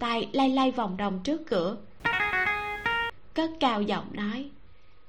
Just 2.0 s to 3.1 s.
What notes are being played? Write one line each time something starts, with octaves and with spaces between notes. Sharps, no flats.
A#4
F#4
G#4
F#4
G#4
A#4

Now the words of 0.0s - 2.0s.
tay lay lay vòng đồng trước cửa